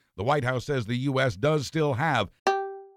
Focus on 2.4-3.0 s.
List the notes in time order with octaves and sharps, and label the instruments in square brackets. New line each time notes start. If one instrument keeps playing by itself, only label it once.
[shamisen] G4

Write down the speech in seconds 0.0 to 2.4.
The White House says the U.S. does still have